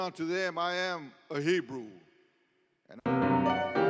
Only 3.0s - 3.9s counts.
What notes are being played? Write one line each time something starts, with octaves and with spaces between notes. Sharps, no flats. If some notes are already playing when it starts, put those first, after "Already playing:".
C3 A#3 B3
G2 C3 F#3
D5 F#5
C#3 E3 A#3 G4